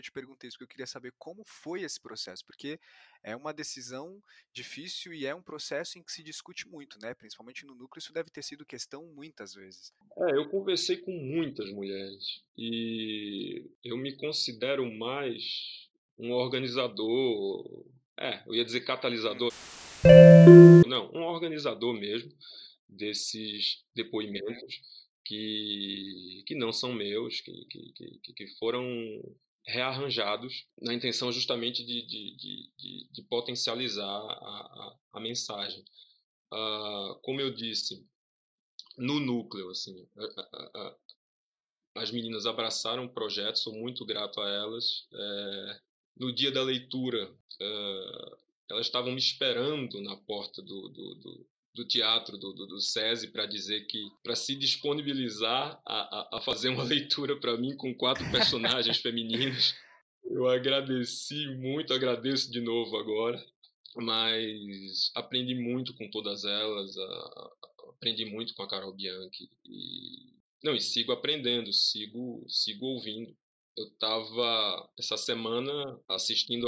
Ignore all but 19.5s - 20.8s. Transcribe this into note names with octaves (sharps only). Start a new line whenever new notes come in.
E3 C5 D5
F4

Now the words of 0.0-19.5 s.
te perguntei isso, porque eu queria saber como foi esse processo, porque é uma decisão difícil e é um processo em que se discute muito, né? Principalmente no núcleo, isso deve ter sido questão muitas vezes. É, eu conversei com muitas mulheres e eu me considero mais um organizador, é, eu ia dizer catalisador,